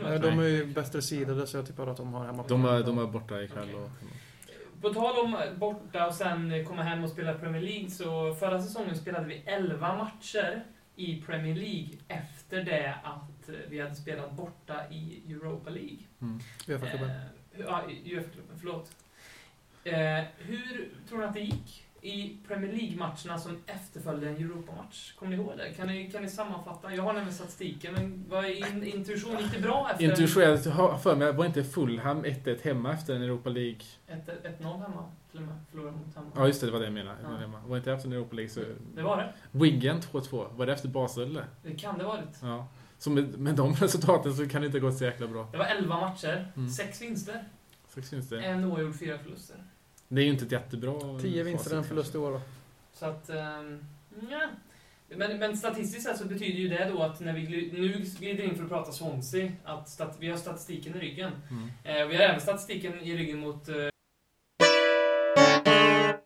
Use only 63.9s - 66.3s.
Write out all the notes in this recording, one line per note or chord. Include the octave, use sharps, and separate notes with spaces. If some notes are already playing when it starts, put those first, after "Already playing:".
E4 B4 D5
A2 D3 C#4
D3 G#3 A3